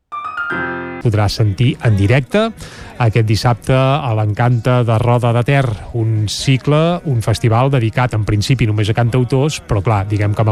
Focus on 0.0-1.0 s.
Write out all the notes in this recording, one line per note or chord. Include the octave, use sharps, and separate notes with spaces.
D6
D#6
F6
F2 C3 F3 C4 G6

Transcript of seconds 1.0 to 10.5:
podrà sentir en directe aquest dissabte a l'Encanta de Roda de Ter, un cicle, un festival dedicat en principi només a cantautors, però clar, diguem que amb